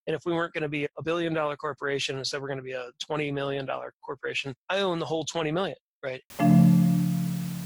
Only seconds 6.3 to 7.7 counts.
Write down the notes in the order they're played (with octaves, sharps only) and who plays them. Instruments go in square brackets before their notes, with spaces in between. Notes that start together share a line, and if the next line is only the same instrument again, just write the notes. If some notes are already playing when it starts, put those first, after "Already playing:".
[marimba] C#3 F3 A3 D4